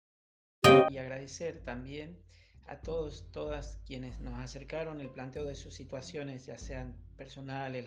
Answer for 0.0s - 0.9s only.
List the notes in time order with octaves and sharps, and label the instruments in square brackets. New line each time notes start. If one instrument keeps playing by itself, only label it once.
[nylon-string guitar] C#3 C4 [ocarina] G4 [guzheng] D#5 G5